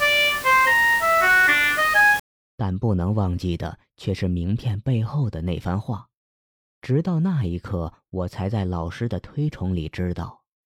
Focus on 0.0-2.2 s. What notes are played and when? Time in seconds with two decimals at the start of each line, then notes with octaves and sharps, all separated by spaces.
0.01 D5
0.45 C5
0.67 A#5
1.02 E5
1.22 F#4
1.48 D4
1.78 D#5
1.95 G#5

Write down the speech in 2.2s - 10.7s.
但不能忘记的却是名片背后的那番话。直到那一刻，我才在老师的推崇里知道，